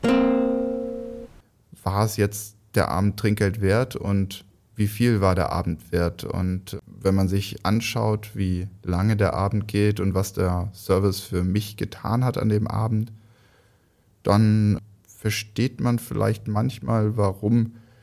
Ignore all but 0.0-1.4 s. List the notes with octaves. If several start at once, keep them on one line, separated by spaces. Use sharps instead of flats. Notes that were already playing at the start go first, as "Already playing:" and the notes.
A#3 C4